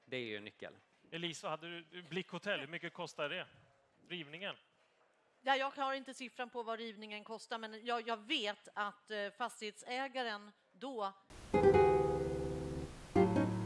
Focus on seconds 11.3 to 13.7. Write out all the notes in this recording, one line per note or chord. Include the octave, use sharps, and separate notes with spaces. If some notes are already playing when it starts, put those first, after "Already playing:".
D2 C3 E3 G#4
G4
F#4 G#4
A2 F#3 F4 G4
C#4 D#4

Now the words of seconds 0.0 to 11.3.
Det är ju en nyckel. Elisa, hade du- Blickhotell, hur mycket kostar det? Rivningen? Ja, jag har inte siffran på vad rivningen kostar, men jag, jag vet att eh, fastighetsägaren då